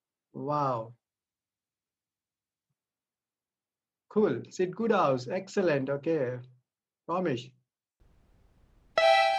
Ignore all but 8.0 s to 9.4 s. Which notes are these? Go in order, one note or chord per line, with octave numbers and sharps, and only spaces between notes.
E5 G5 G#5